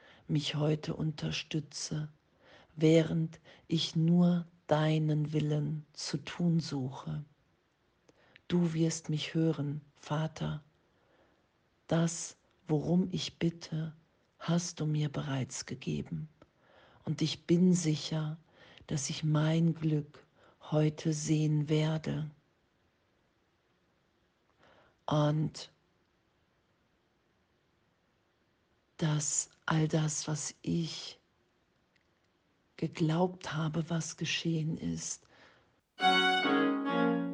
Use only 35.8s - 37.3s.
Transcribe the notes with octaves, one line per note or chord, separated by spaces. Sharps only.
F#3 C#4 F#5
D#3 G#3 C#4
F3 A#3 C#4